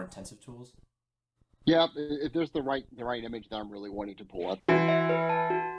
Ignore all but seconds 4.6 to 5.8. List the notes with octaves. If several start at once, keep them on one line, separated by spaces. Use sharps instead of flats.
E3 F#4
E5
B4
A5
F#4